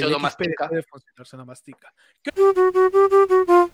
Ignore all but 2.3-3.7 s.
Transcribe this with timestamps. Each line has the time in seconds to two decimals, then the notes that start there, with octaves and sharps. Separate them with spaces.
2.37 G4
2.56 F#4
2.74 F#4
2.93 G4
3.10 G4
3.29 F#4
3.47 F4